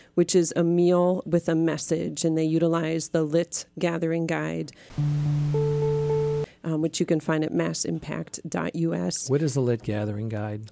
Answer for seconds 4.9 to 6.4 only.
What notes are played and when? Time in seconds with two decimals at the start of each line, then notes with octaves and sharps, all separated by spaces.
4.98 D3
5.26 D3
5.54 A4
5.82 A4
6.10 A4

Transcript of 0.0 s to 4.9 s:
which is a meal with a message. And they utilize the Lit Gathering Guide,